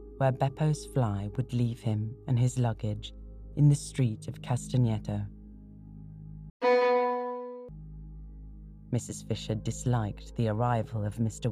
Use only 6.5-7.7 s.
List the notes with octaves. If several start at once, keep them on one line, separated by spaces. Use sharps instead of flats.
B3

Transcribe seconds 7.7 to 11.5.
Mrs. Fisher disliked the arrival of Mr.